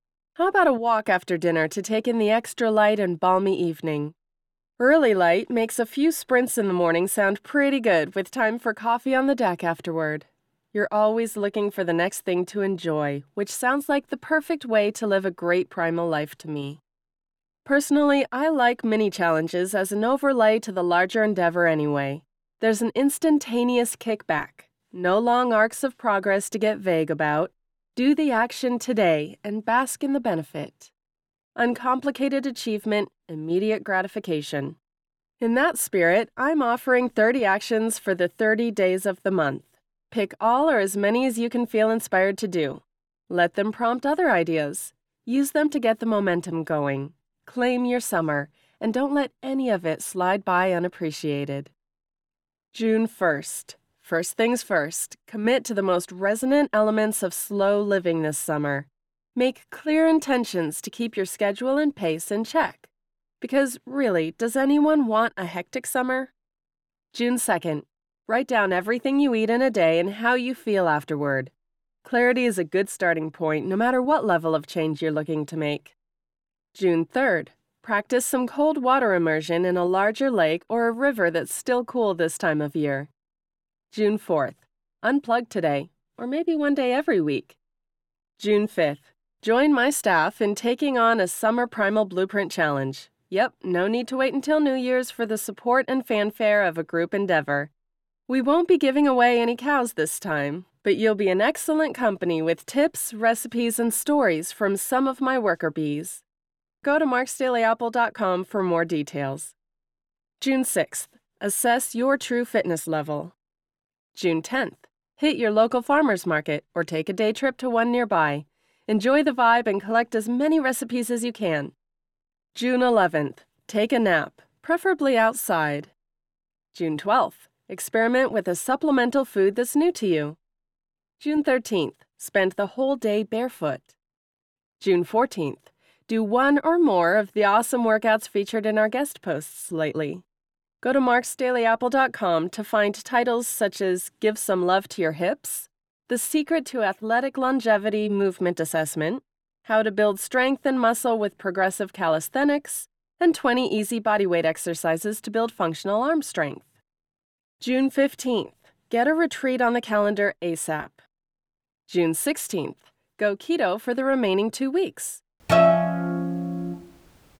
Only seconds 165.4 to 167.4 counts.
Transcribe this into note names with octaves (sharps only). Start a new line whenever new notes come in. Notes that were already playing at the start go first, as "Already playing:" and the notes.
F3 C#4 E5